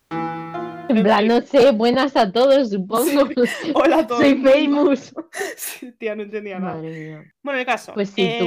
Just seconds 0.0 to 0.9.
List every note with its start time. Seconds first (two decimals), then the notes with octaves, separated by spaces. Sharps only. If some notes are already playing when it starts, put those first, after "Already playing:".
0.11 E3
0.54 F4